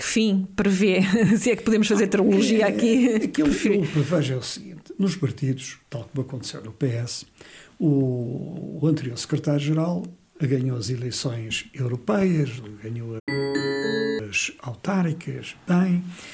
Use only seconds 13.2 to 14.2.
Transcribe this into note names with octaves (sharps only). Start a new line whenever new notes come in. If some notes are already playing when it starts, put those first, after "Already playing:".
C#3 B6
C#3 A6
A3 G#6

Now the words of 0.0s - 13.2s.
fim prevê? Se é que podemos fazer teologia aqui. Aquilo que eu prevejo é o seguinte: nos partidos, tal como aconteceu no PS, o, o anterior secretário-geral ganhou as eleições europeias, ganhou